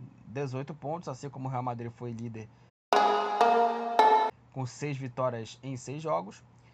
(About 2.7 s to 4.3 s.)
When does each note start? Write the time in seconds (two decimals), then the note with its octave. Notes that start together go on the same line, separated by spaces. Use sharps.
2.93 G#3 G#4
3.41 A#3
3.99 A4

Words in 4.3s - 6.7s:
com 6 vitórias em 6 jogos.